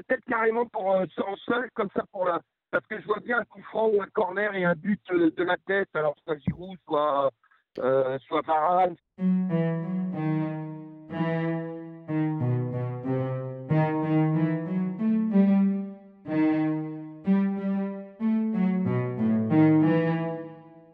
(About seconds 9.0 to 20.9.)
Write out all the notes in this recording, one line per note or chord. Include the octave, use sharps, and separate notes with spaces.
F#3
E3
F#3
D#3
E3
D#3
B2
B2
C3
D#3
D#3
E3
F#3
A3
G3
D#3
G3
G3
A3
F#3
B2
A2
D#3
E3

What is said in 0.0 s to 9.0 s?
tête carrément pour euh, en sol, comme ça pour la. Parce que je vois bien un coup franc ou un corner et un but euh, de la tête, alors soit Giroud, soit euh, soit Varane,